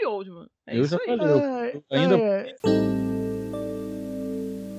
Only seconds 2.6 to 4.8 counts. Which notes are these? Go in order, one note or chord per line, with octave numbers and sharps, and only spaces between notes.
A1 A2 G3 C4 D#4 A4
D5